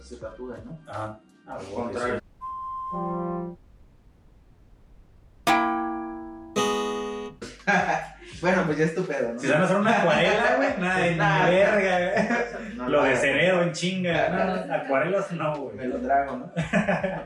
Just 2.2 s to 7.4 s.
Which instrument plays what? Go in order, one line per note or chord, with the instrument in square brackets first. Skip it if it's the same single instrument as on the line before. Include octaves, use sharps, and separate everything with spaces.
[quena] C6
[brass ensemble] F3 G3
[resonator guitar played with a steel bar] A#3 E4 G5
[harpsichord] G#3 B3 F#4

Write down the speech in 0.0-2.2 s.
que se tatúen, ¿no? Ajá. Contrario.